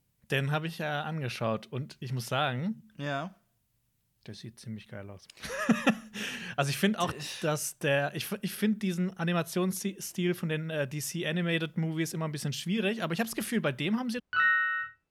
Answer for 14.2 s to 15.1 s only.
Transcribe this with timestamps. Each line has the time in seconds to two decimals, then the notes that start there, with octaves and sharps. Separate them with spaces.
14.33 F#6
14.36 E6
14.40 A#6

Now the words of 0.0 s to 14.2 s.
Den habe ich ja angeschaut und ich muss sagen, Ja. der sieht ziemlich geil aus. also ich finde auch, dass der, ich, ich finde diesen Animationsstil von den äh, DC Animated Movies immer ein bisschen schwierig, aber ich habe das Gefühl, bei dem haben sie